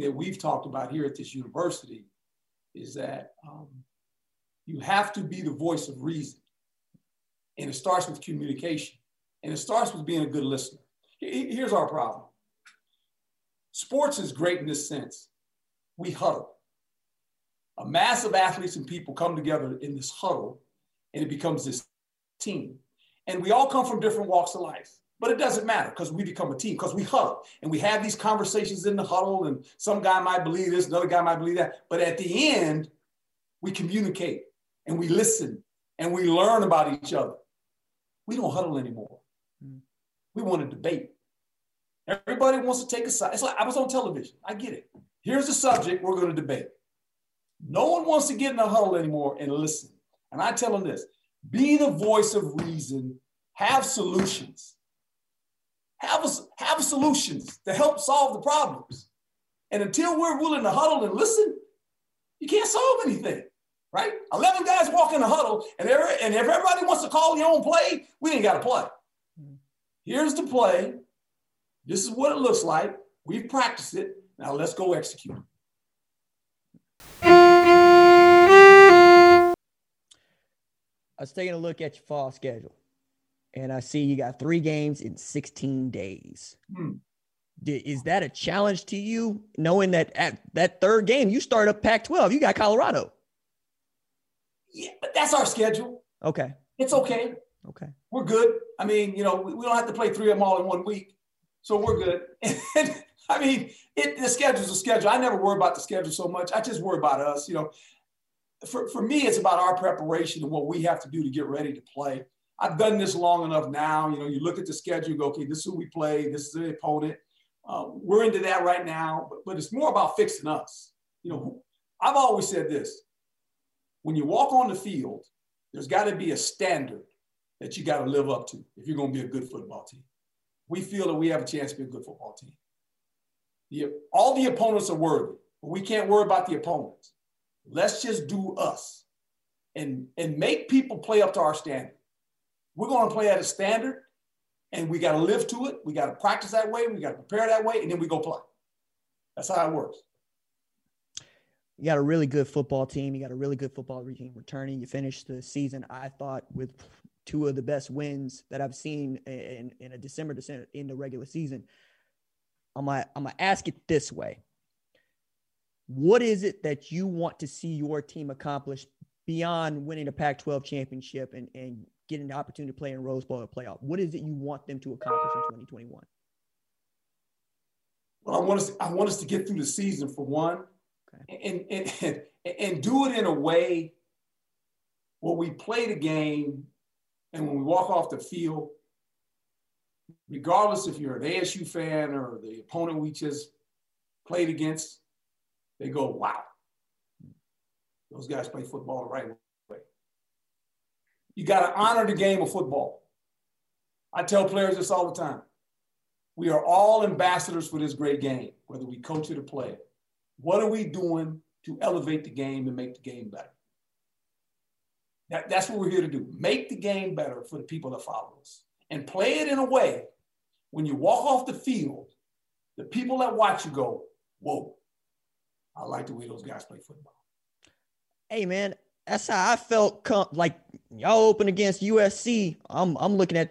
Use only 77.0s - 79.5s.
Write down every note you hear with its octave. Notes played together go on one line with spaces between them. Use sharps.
F4
F4
G4
F4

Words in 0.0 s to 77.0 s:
that we've talked about here at this university is that um, you have to be the voice of reason. And it starts with communication. And it starts with being a good listener. Here's our problem Sports is great in this sense. We huddle. A mass of athletes and people come together in this huddle, and it becomes this team. And we all come from different walks of life. But it doesn't matter because we become a team, because we huddle and we have these conversations in the huddle, and some guy might believe this, another guy might believe that. But at the end, we communicate and we listen and we learn about each other. We don't huddle anymore. We want to debate. Everybody wants to take a side. It's like I was on television. I get it. Here's the subject we're going to debate. No one wants to get in a huddle anymore and listen. And I tell them this be the voice of reason, have solutions. Have, a, have solutions to help solve the problems. And until we're willing to huddle and listen, you can't solve anything, right? 11 guys walk in the huddle, and, and if everybody wants to call their own play, we ain't got to play. Here's the play. This is what it looks like. We've practiced it. Now let's go execute.